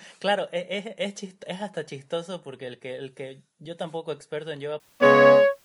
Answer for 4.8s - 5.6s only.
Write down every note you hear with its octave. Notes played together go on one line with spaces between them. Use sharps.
C#3 G#3 B3 C#5